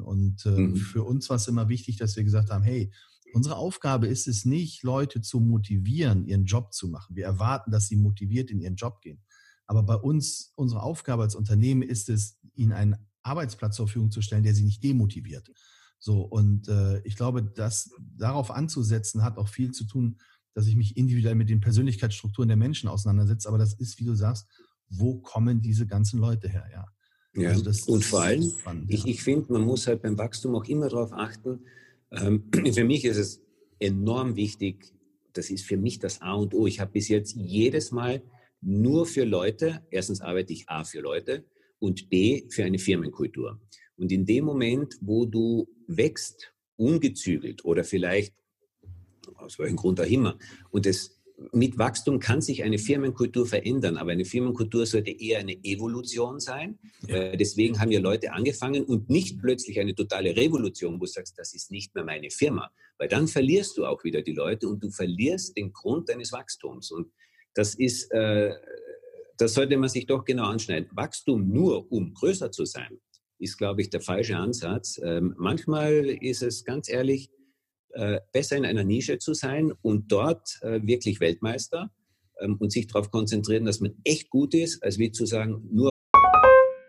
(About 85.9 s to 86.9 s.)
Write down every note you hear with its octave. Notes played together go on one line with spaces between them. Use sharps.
C#6
F#5
D#6
C5